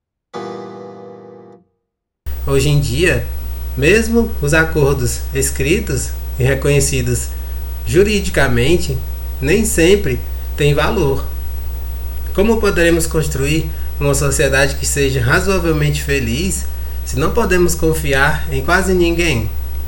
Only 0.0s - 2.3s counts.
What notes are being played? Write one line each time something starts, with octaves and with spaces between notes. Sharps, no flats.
G2 A#2 E3 B3